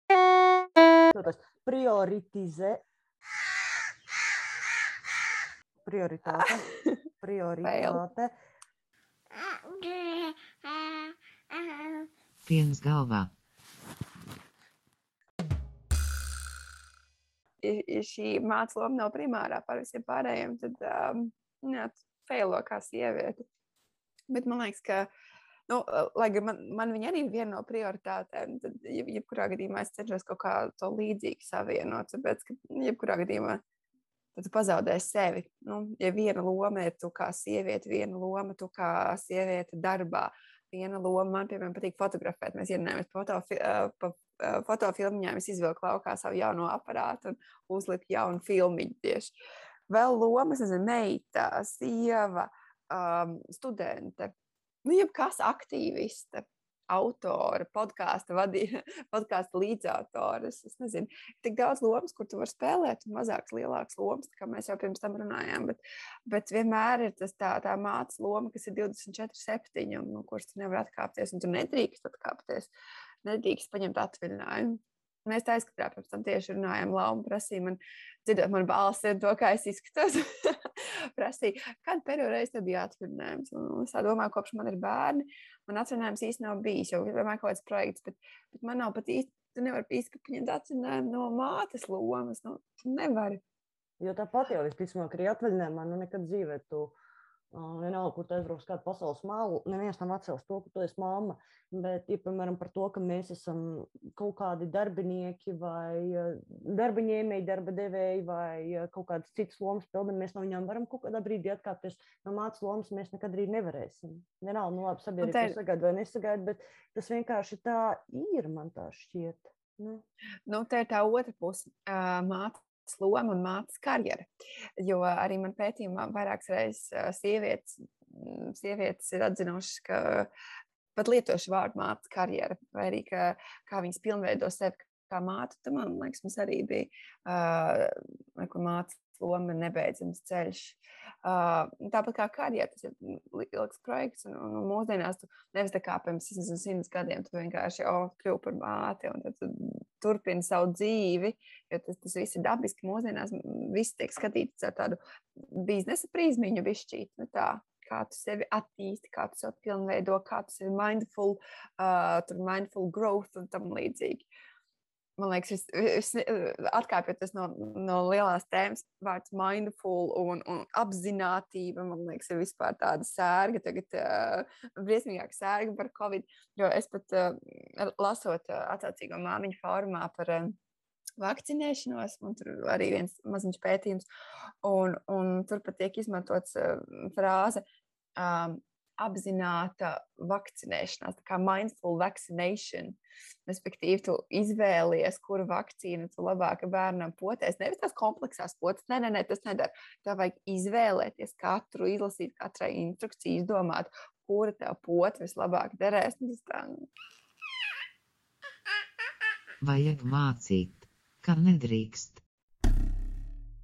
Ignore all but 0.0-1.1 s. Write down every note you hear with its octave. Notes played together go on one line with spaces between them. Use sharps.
G4
F#4
E4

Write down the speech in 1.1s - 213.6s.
Prioritizē prioritāte. prioritāte. Piens galvā. Ja šī māca loma nav primārā par visiem pārējiem, tad um, jā, feilo kā sieviete. Bet man liekas, ka, nu, lai gan man, man viņa arī ir viena no prioritātēm, tad jebkurā gadījumā es cenšos kaut kā to līdzīgi savienot, tāpēc, ka jebkurā gadījumā tad tu pazaudē sevi. Nu, ja viena loma ir tu kā sieviete, viena loma tu kā sieviete darbā, viena loma man, piemēram, patīk fotografēt. Mēs iedomājamies fotofi pa, fotofilmiņā, es izvilku laukā savu jauno aparātu un uzliku jaunu filmiņu tieši. Vēl lomas, nezinu, meita, sieva, um, studente, nu, jebkas aktīviste autora, podkāstu vadītāja, podkāstu līdzautora. Es, es nezinu, tik daudz lomas, kur tu vari spēlēt, un mazākas, lielākas lomas, kā mēs jau pirms tam runājām. Bet, bet vienmēr ir tas tā, tā mācība loma, kas ir 24, 7, un no kuras tu nevari atkāpties, un tu nedrīkst atkāpties, nedrīkst paņemt atvaļinājumu. Mēs tā aizskatījām, pirms tam tieši runājām, Lapa prasīja man, dzirdot, man balsi, to, kā es izskatos. prasīja, kad pēdējo reizi tev bija atvaļinājums. Un es domāju, kopš man ir bērni, man atvaļinājums īsti nav bijis, jo vienmēr kaut kāds projekts, bet, bet man nav pat īsti, tu nevari īsti paņemt atvaļinājumu no mātes lomas. Nu, nevari. Jo tāpat jau visticamāk arī atvaļinājumā, nu nekad dzīvē tu Vienalga, kur tu aizbrauc uz kādu pasaules malu, neviens nav atcēlis to, ka tu esi mamma. Bet, ja, piemēram, par to, ka mēs esam kaut kādi darbinieki vai darba ņēmēji, darba devēji vai kaut kādas citas lomas pildām, mēs no viņiem varam kaut kādā brīdī atkāpties no mācības lomas. Mēs nekad arī nevarēsim. Vienalga, nu labi, sabiedrība ir... sagaida vai nesagaida, bet tas vienkārši tā ir, man tā šķiet. Nu. Nu, tā ir tā otra puse. Māte loma mātes karjera. Jo arī man pētījumā vairākas reizes sievietes, sievietes ir atzinušas, ka pat lietošu vārdu mātes karjera, vai arī ka, kā viņas pilnveido sevi kā māte. Tad man liekas, mums arī bija uh, mātes loma, nebeidzams ceļš. Uh, tāpat kā karjeras, tas ir ilgs projekts, un, un, mūsdienās tu nevis tā kā pirms simts gadiem, tu vienkārši oh, kļūsi par māti, un tu turpini savu dzīvi, jo tas, tas viss ir dabiski. Mūsdienās viss tiek skatīts ar tādu biznesa prizmiņu, bišķīt. Nu, tā kā tu sevi attīsti, kā tu sevi pilnveido, kā tu sevi mindful, uh, mindful growth un tam līdzīgi. Man liekas, es, es atkāpjoties no, no lielās tēmas, vārds mindful un, un apziņotība, man liekas, ir vispār tāda sērga, tagad uh, briesmīgāka sērga par covid. Jo es pat uh, lasot uh, atsaucīgo māmiņu formā par uh, vakcinēšanos, un tur arī viens maziņš pētījums, un, un tur pat tiek izmantots uh, frāze. Um, apzināta vakcinēšanās, tā kā mindful vaccination. Respektīvi, tu izvēlies, kuru vakcīnu tu labāk bērnam potēs. Nevis tās kompleksās potes, nē, nē, nē, tas nedara. Tev vajag izvēlēties katru, izlasīt katrai instrukciju, izdomāt, kura tev pote vislabāk derēs. Vajag mācīt, ka nedrīkst